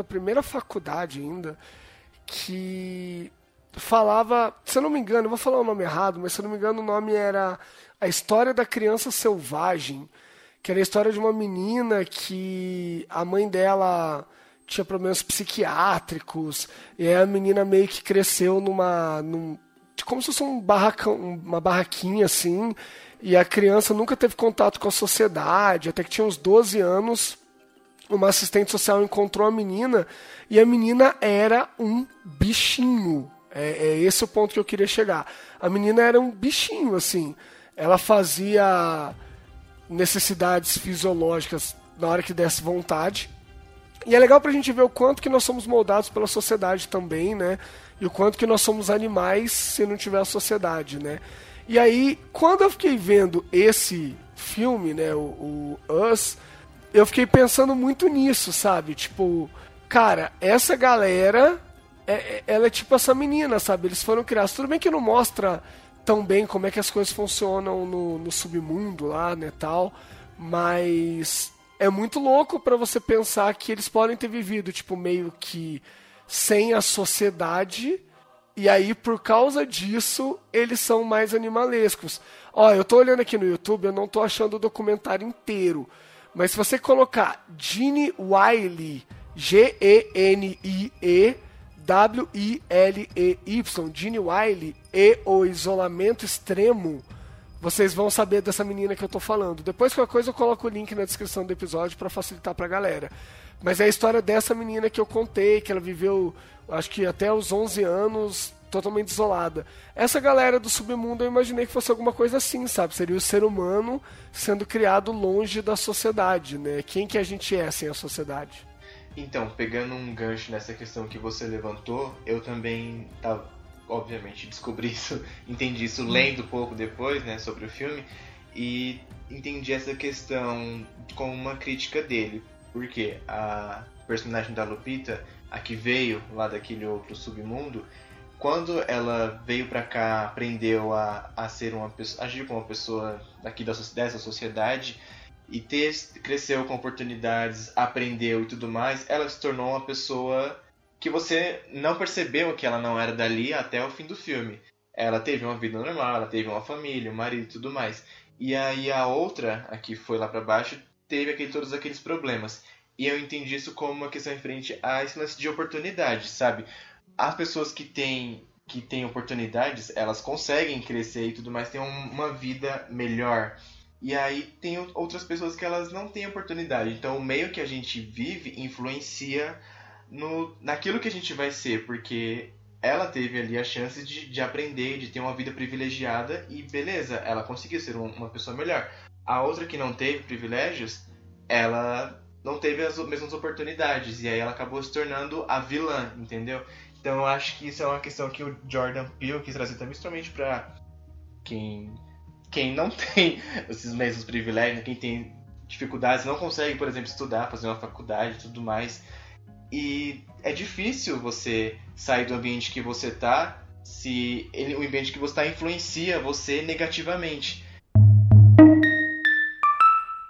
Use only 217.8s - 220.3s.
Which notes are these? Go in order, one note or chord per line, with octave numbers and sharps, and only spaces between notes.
G#2
G#2
D#4
A#6
A6
D6
E6